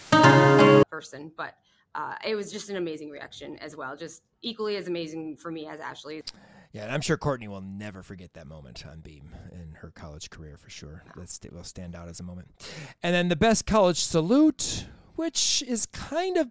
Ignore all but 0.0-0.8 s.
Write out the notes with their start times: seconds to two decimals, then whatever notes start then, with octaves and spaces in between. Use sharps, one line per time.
0.12 D#4
0.23 C#3 F4
0.59 G#3 C#4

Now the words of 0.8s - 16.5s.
person, but uh, it was just an amazing reaction as well, just equally as amazing for me as Ashley. Yeah, and I'm sure Courtney will never forget that moment on beam in her college career for sure. That will stand out as a moment. And then the best college salute, which is kind of